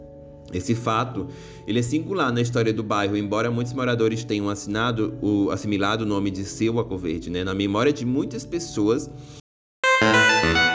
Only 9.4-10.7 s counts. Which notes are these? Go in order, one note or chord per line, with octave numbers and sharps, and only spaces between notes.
C5
A2
B4
A5
E2
F#5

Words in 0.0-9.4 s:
Esse fato ele é singular na história do bairro, embora muitos moradores tenham assinado o, assimilado o nome de seu Acoverde, né? Na memória de muitas pessoas,